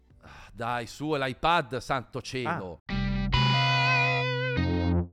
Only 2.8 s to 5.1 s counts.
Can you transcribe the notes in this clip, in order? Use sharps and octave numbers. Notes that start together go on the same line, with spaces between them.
F1 G3
C3 F#3 G#3 B4
D#5 F5
F2 D#4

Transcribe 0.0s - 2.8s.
Ah, Dai, su, è l'iPad, santo cielo.